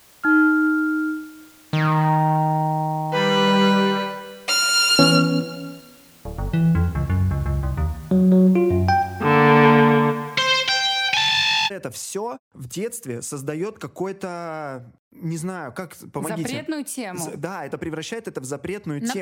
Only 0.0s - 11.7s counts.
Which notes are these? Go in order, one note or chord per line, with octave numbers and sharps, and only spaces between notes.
D#4 F6
D#3
G3 B4
F6
E3 B3 C#4
D1
G1
E3
F2
C#2
F#2
C#2
C#2
C2
D#2
F#3
F#3
F4
F#2
G5
D3 A#3
C5
G5
G#5 A5